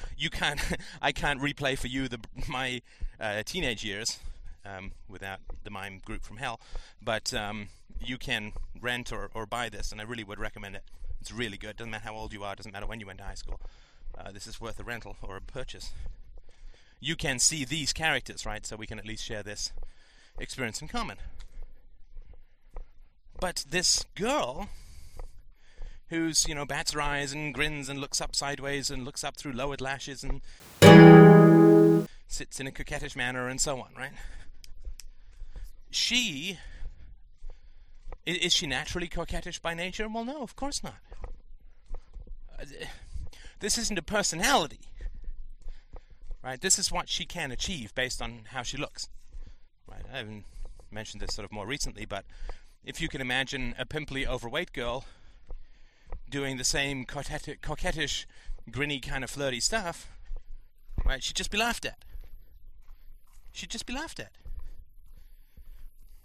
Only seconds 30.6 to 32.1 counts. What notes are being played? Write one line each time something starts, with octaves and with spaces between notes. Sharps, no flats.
E3 G3 G#3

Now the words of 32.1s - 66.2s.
sits in a coquettish manner and so on, right? She. Is she naturally coquettish by nature? Well, no, of course not. Uh, this isn't a personality. Right? This is what she can achieve based on how she looks. Right? I haven't mentioned this sort of more recently, but if you can imagine a pimply, overweight girl doing the same coquettish, grinny kind of flirty stuff, right, she'd just be laughed at. She'd just be laughed at.